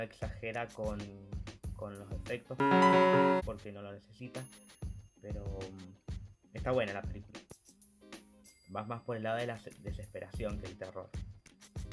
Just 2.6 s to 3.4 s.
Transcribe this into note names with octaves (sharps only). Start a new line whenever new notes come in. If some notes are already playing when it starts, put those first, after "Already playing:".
Already playing: C#3
F#3
B5
F#3
C#3